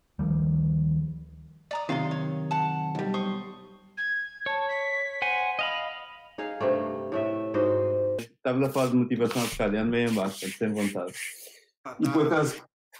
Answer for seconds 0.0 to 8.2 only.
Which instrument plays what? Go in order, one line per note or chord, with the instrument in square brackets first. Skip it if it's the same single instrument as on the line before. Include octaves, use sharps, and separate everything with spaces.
[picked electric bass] D2 D#3 F3 G3
[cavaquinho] D5 A#5 D#6
[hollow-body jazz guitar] F#2 C3 D#3 [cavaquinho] F5 C6
[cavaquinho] C#5
F#5 A5
[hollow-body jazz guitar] B1 G3
[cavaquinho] C5 C#6 D#6
[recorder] G#6
[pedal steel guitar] C#5 [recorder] A5
[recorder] B6
[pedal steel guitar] C5 F#5 G#5
[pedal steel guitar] D#5 F5 B5 [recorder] A#6
[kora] D#4 G#4 F5
G2 C3 G3 A3
A2 A3 E5
G#2 F#4 C5 D#5